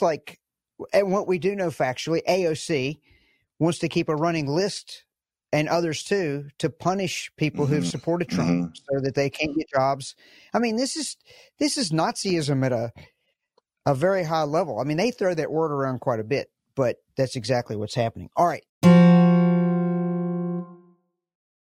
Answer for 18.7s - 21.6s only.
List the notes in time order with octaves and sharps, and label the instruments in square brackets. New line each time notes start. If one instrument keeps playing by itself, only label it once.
[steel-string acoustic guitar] F3 F#4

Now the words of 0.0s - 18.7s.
like, and what we do know factually, AOC wants to keep a running list and others too to punish people mm-hmm. who've supported Trump mm-hmm. so that they can't get jobs. I mean, this is this is Nazism at a a very high level. I mean, they throw that word around quite a bit, but that's exactly what's happening. All right,